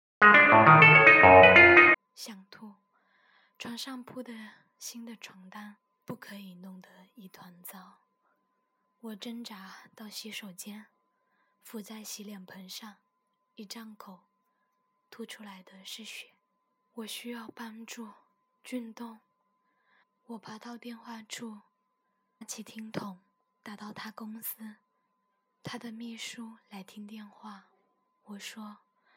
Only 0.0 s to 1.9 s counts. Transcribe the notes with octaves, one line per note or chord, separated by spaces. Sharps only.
G#3
D4
A2
D#3
A4
C#5
D#4
F#2
B4
F4
D#4